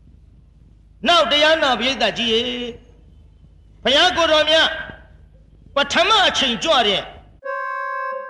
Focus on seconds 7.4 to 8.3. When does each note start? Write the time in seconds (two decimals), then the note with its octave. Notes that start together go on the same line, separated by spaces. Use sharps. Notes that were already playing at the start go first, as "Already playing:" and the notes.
7.45 C5 C#5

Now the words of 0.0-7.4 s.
နောက်တရားနာပရိသတ်ကြီးရေဘုရားကိုယ်တော်မြတ်ပထမအချိန်ကြွတဲ့